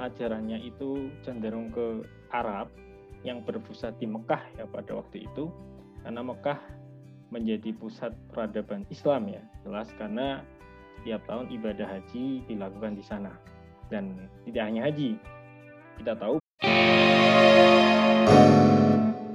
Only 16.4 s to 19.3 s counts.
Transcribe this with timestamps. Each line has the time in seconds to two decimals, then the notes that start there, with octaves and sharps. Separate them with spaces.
16.64 A3 F4 G4 C#5 D#5
18.27 G#2 B2 D3